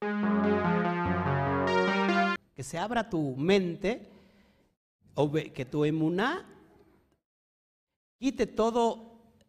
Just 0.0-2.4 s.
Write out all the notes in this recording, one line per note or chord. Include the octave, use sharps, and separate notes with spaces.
G#3
F#2
G#3
F3
F3
F#2
C#3
F#2
A#4
G3
F4